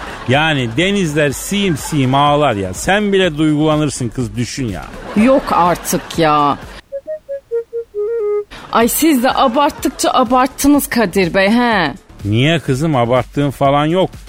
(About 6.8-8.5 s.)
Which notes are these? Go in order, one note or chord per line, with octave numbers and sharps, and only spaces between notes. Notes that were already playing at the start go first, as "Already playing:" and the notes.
C#5
D#5
C#5
A#4
A#4
G#4
A#4
G#4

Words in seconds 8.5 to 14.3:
Ay siz de abarttıkça abarttınız Kadir Bey he. Niye kızım abarttığın falan yok.